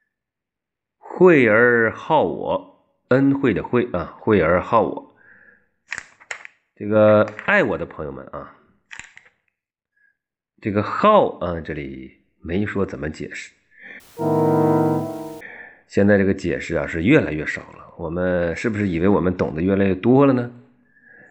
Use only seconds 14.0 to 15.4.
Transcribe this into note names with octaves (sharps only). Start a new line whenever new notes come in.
A2 D#3 B3 E4 A#4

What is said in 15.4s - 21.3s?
现在这个解释啊是越来越少了。我们是不是以为我们懂得越来越多了呢？